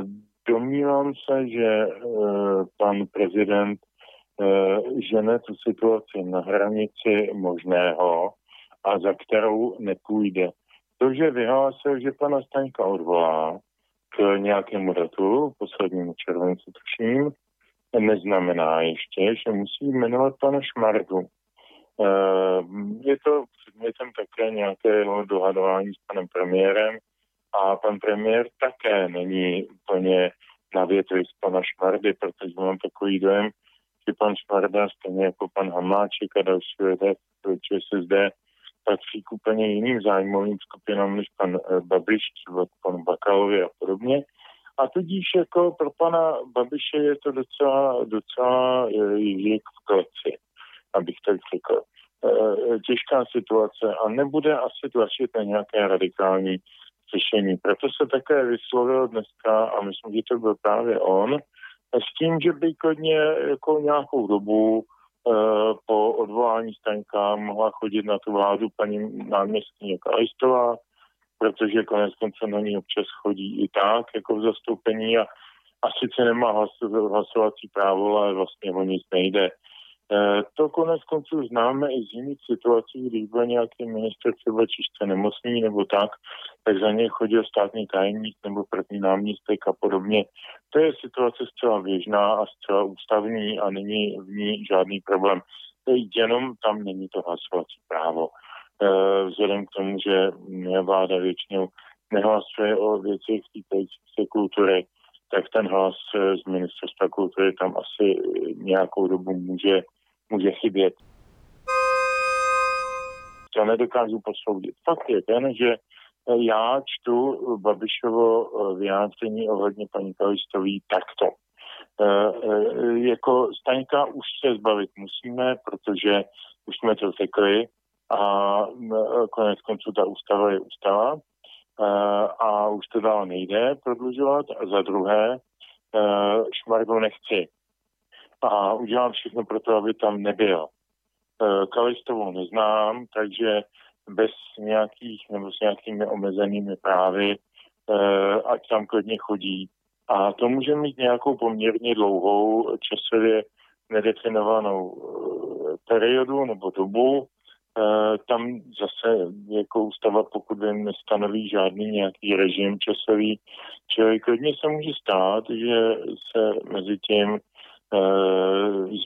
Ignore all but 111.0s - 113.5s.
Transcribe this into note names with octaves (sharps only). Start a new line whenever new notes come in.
C5 D#6